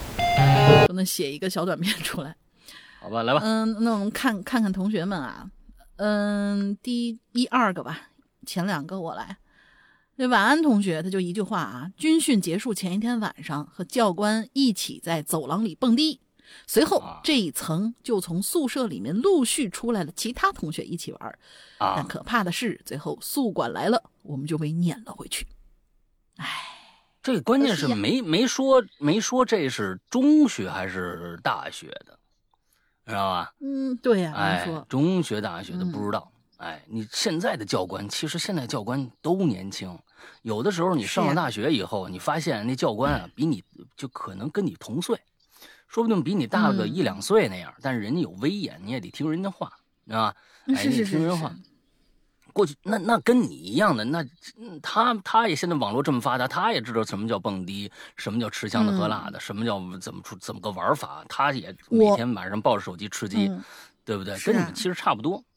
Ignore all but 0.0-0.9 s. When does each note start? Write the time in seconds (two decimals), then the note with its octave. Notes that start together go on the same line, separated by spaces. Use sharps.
0.19 F5
0.38 C#3 G5
0.55 G#4 D#5
0.67 D1 D3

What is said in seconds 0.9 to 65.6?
都能写一个小短片出来。好吧，来吧，嗯，那我们看看看同学们啊，嗯，第一一二个吧，前两个我来。这晚安同学，他就一句话啊，军训结束前一天晚上，和教官一起在走廊里蹦迪，随后啊。这一层就从宿舍里面陆续出来了其他同学一起玩，但啊，可怕的是，最后宿管来了，我们就被撵了回去。这个关键是没没说没说这是中学还是大学的，知道吧？嗯，对呀、哎没说，，中学、大学的不知道。哎，你现在的教官，其实现在教官都年轻，有的时候你上了大学以后，你发现那教官啊，比你就可能跟你同岁，说不定比你大个嗯一两岁那样，但是人家有威严，你也得听人家话，啊，哎，你得是是是是听人话。过去那那跟你一样的，那嗯他他也现在网络这么发达，他也知道什么叫蹦迪，什么叫吃香的喝辣的，什么叫怎么出怎么个玩法，他也每天晚上抱着手机吃鸡，嗯对不对？跟你们其实差不多。